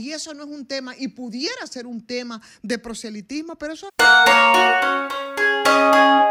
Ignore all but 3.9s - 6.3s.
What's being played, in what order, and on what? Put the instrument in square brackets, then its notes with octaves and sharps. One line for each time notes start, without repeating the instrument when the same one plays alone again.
[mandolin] A#3 F#5
A#3 C#5
F#4
C#4
C#4
G#4
C#4 D#5
G#4